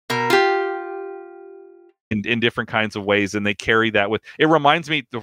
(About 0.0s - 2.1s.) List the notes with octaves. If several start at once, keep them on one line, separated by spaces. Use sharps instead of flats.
B2 A#4
F4 G4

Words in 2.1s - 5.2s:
in, in different kinds of ways and they carry that with it reminds me if